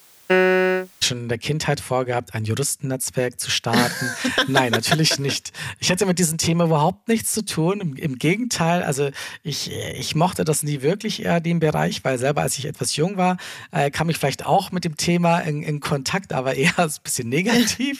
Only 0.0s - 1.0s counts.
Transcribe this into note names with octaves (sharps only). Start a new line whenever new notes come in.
F#3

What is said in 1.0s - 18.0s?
schon in der Kindheit vorgehabt, ein Juristennetzwerk zu starten. Nein, natürlich nicht. Ich hatte mit diesem Thema überhaupt nichts zu tun. Im, Im, Gegenteil, also ich, ich mochte das nie wirklich eher den Bereich, weil selber als ich etwas jung war, äh, kam ich vielleicht auch mit dem Thema in, in Kontakt, aber eher ein bisschen negativ.